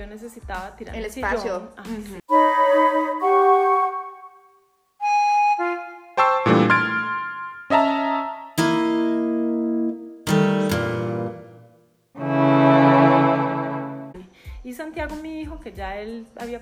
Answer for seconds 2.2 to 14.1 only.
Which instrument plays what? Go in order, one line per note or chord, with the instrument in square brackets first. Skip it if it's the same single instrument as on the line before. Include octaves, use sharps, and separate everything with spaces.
[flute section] D#4 C#5 B5
G4 F#5 C#6
[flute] G#5
F4
[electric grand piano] C5 G5 A5 C#6 E6 C7
A#2 E3 G3 A3 D4
C6 F6 G#6 A6 D7
C#4 D#5 E5 A5 A#5
[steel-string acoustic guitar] A#3 E4 D#5
D#3 G3 A3
G2 A#2 E3
[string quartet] C#3 E3 A3 E4